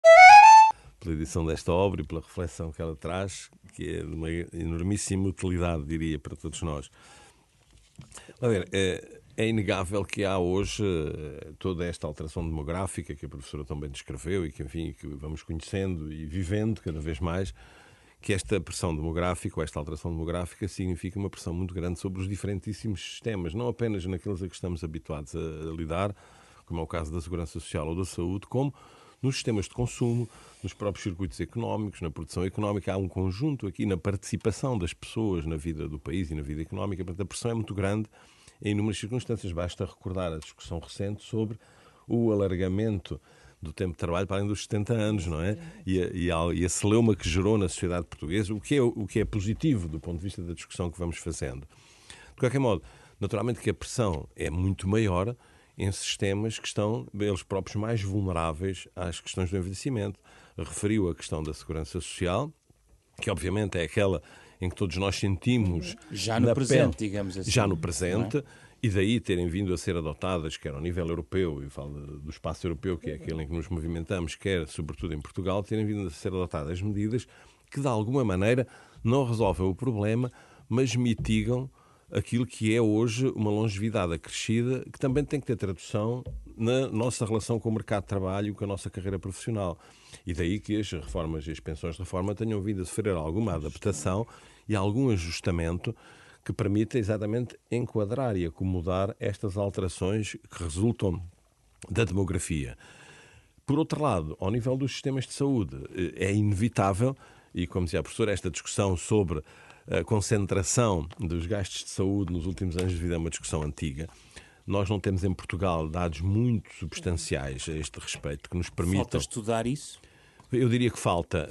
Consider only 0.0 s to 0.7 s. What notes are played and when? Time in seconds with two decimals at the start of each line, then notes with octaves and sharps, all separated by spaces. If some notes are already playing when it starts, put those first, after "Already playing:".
0.04 E5
0.17 F#5
0.29 G#5
0.42 A5